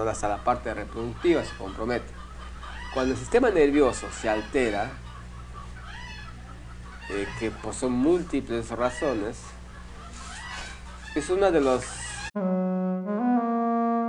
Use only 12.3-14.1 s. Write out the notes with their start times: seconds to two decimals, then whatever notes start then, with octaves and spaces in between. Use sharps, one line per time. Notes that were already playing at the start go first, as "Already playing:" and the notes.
12.36 G#3
12.41 F#3
13.04 G#3
13.21 B3
13.37 A#3